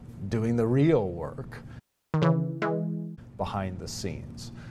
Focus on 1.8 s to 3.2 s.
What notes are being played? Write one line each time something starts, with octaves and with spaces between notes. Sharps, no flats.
D#3
C#3 E3
E3 G#3